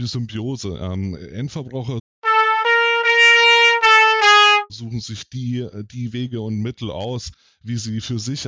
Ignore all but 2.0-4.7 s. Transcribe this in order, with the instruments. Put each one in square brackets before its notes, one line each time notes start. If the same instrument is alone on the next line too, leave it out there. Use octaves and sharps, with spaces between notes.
[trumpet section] A4
A#4
A#4
A4
G#4